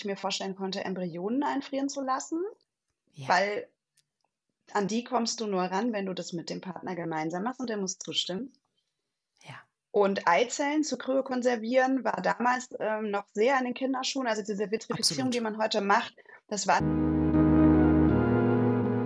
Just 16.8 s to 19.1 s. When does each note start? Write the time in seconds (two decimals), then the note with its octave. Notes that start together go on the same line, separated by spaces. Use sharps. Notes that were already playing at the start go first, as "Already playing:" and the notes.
Already playing: D#2 D#3 G#3 B3
17.33 D#2 D#3 G#3 B3 D#4
17.58 D#4
17.74 F#4
17.83 F4
18.09 A#2 G#3 B3 F4
18.84 A#2 G#3 B3